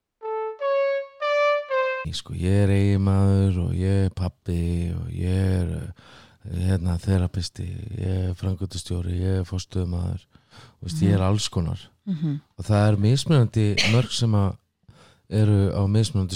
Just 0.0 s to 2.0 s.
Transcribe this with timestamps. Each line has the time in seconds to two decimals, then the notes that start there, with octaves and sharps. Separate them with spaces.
0.22 A4
0.60 C#5
1.21 D5
1.70 C5